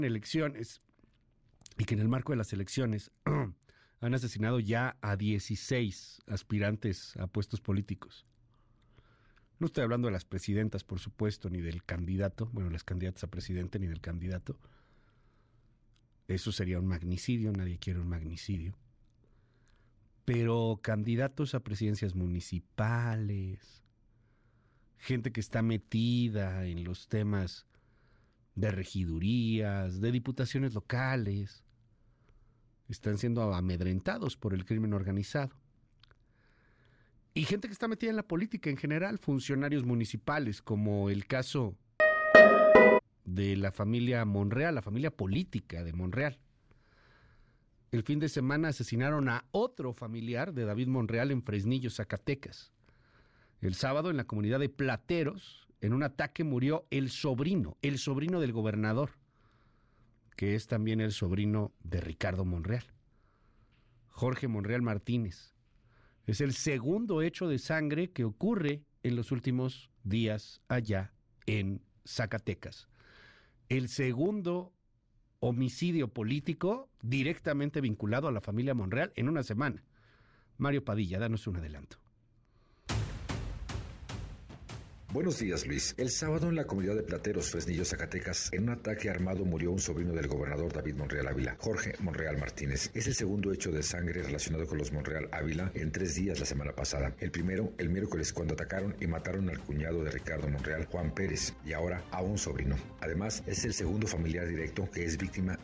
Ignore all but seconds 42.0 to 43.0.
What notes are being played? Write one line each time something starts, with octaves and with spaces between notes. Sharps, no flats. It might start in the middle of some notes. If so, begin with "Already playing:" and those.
Already playing: D#5
D#5
B4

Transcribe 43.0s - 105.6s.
de la familia Monreal, la familia política de Monreal. El fin de semana asesinaron a otro familiar de David Monreal en Fresnillo, Zacatecas. El sábado en la comunidad de Plateros, en un ataque murió el sobrino, el sobrino del gobernador, que es también el sobrino de Ricardo Monreal. Jorge Monreal Martínez. Es el segundo hecho de sangre que ocurre en los últimos días allá en Zacatecas. El segundo homicidio político directamente vinculado a la familia Monreal en una semana. Mario Padilla, danos un adelanto. Buenos días, Luis. El sábado en la comunidad de Plateros, Fresnillo, Zacatecas, en un ataque armado murió un sobrino del gobernador David Monreal Ávila, Jorge Monreal Martínez. Es el segundo hecho de sangre relacionado con los Monreal Ávila en tres días la semana pasada. El primero, el miércoles, cuando atacaron y mataron al cuñado de Ricardo Monreal, Juan Pérez, y ahora a un sobrino. Además, es el segundo familiar directo que es víctima